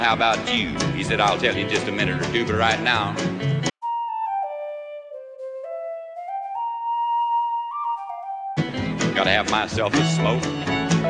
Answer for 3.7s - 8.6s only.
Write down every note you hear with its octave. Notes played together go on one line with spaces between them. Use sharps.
A#5
A5
G5
D5
C5
C5
E5
F5
G5
G5
A#5
D6
A#5
G5
F5
G5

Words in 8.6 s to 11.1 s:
gotta have myself a smoke.